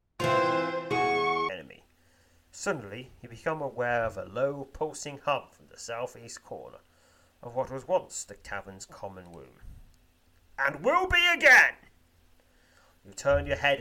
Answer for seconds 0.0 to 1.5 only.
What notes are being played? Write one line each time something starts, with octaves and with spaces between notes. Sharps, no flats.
E3 C4 F4 C5
E2 F#4 G#4 C#6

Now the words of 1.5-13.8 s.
enemy. Suddenly, he become aware of a low, pulsing hum from the southeast corner of what was once the tavern's common room. And will be again! You turn your head